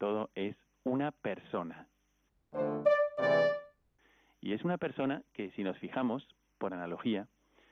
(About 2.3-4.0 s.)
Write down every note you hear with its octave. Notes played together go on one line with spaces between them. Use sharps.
D#2 D3 F3 A3 C5
D5
D2 C3 E3 G#3 B3 D5